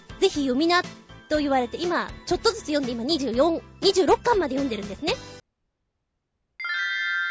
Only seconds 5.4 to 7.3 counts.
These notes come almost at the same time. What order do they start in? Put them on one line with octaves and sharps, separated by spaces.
C7 F6 A6 G6 B6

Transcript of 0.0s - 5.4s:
ぜひ読みな と言われて、今、ちょっとずつ読んで今24、26巻まで読んでるんですね。